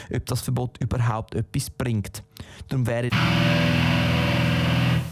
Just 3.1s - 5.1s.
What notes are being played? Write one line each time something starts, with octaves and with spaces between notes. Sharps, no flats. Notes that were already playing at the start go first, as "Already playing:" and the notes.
B1 E2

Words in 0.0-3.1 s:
ob das Verbot überhaupt etwas bringt. Darum wäre